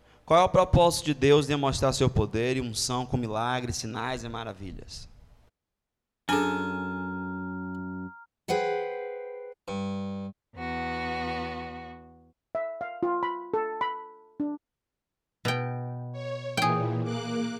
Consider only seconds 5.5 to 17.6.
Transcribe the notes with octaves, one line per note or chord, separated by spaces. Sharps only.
F#2 D4 G#4 A4 G#5 A#5 F6
G#4 B4 C5 F#5 G5
G2
E2 B3 F#4
E5
F5
F4
B5
A4
B5
D4
B2 G5
C#5
A#2 E3 G#4 G5
A#3 D6 F#6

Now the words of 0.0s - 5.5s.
qual é o propósito de Deus demonstrar seu poder e unção com milagres, sinais e maravilhas?